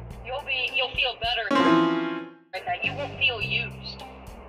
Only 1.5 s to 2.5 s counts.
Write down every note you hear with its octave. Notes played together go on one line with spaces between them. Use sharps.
E3 F3 C4 C#4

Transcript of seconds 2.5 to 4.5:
at that. You won't feel used